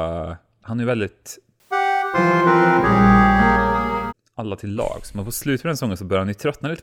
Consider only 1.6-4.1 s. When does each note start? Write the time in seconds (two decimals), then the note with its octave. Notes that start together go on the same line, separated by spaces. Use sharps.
1.72 G4 F#5
2.14 E3 F3 F4 C5 C6
2.46 C4 A#4 B4
2.83 A#1 G3 G4 G#4 C#5
3.38 A#3
3.74 G#4